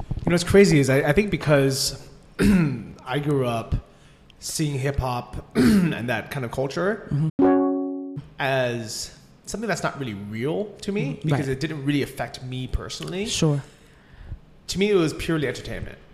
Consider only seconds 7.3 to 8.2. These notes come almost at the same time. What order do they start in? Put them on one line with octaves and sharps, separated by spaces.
C#4 F#4 C#5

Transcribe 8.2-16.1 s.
as something that's not really real to me Mhm, because right. it didn't really affect me personally. sure To me, it was purely entertainment.